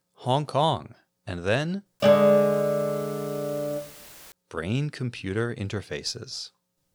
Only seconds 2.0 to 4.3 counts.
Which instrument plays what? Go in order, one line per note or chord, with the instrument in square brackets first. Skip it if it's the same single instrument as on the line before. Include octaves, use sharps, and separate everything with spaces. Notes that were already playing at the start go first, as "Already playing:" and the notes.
[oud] D3 G#3 D5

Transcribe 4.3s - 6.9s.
brain computer interfaces.